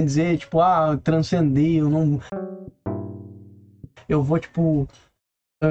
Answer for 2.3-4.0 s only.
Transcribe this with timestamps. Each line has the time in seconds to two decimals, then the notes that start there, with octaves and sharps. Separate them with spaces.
2.32 F#3 G3
2.86 G2 A#2 E4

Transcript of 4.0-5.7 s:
Eu vou, tipo.